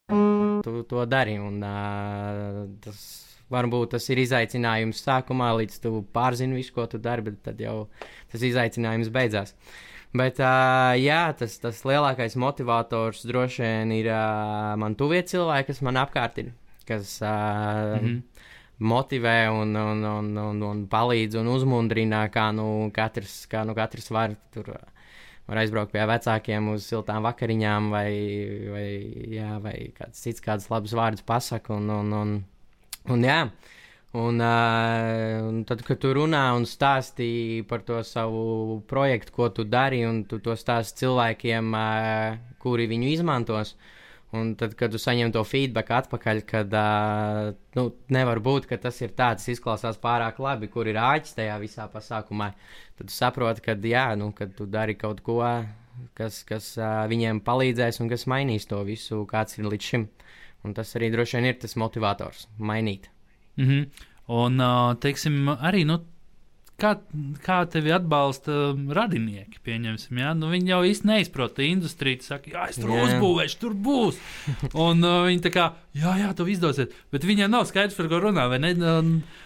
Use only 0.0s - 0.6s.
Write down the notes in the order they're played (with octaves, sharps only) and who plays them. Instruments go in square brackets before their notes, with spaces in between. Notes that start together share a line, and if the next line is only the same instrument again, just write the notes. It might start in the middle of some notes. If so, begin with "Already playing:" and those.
[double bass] G#3